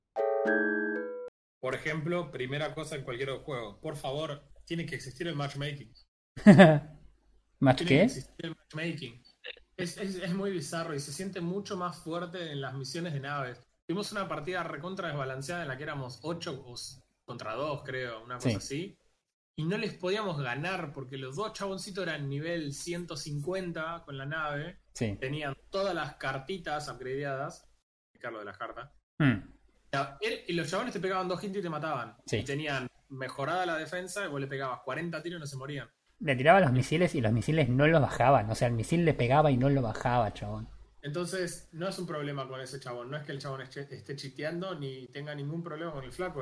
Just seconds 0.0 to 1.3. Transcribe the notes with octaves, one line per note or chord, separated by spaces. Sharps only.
G#4 A4 C#5 E5 G5
A3 D#4 E4 G#4 G6 G#6
B4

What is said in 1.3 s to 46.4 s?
Por ejemplo, primera cosa en cualquier juego. Por favor, tiene que existir el matchmaking. ¿Más Tiene que existir el matchmaking. Es, es, es muy bizarro y se siente mucho más fuerte en las misiones de naves. Tuvimos una partida recontra desbalanceada en la que éramos 8 contra 2, creo, una cosa Sí. así. Y no les podíamos ganar porque los dos chaboncitos eran nivel 150 con la nave. Sí. Tenían todas las cartitas upgradeadas. Carlos de las cartas. Hmm. Y los chabones te pegaban dos hits y te mataban. Sí. Y tenían mejorada la defensa y vos le pegabas 40 tiros y no se morían. Le tiraba los misiles y los misiles no los bajaban. O sea, el misil le pegaba y no lo bajaba, chabón. Entonces, no es un problema con ese chabón. No es que el chabón esté, chiteando ni tenga ningún problema con el flaco.